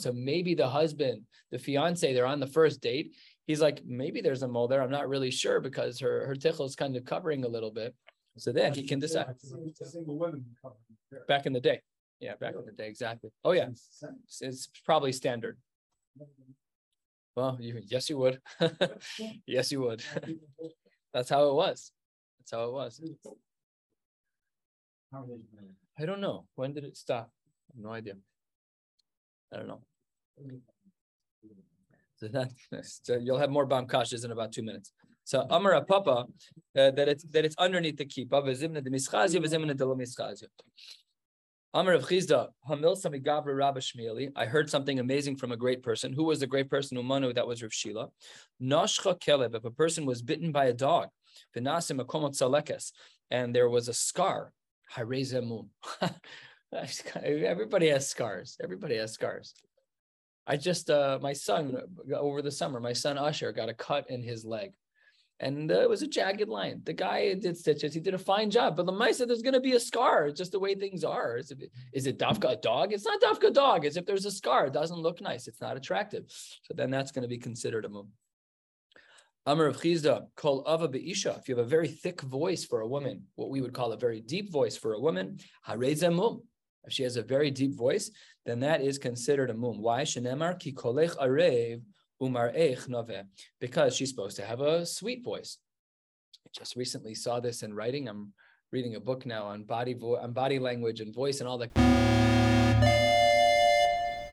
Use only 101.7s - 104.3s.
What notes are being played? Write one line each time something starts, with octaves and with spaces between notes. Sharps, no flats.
D2 A2 B3
D5 F5